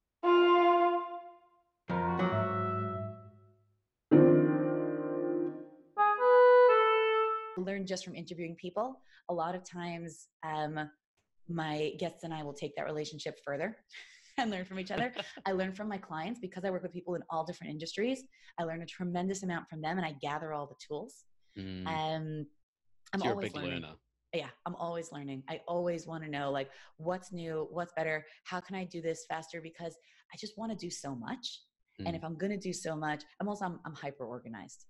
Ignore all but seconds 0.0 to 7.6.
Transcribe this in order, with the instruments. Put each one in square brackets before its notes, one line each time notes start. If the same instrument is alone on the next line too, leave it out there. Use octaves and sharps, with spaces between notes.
[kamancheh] F4 F5
[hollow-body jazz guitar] F2 [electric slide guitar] F3 [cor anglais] A#4
[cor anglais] F#4
[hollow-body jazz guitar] F#3 [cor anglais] A#3
[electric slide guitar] G#2 [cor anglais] E5
[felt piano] D#3 F3 C4 D4
[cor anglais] G#4
B4
A4